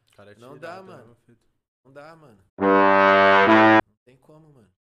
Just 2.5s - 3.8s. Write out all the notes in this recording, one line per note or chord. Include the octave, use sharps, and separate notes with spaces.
G2
A2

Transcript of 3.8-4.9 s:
Não tem como, mano.